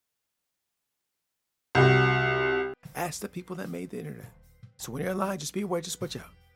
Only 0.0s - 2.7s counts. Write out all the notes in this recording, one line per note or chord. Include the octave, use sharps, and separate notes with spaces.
C2 F#4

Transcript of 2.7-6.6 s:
Ask the people that made the internet. So when you're online, just be aware, just watch out.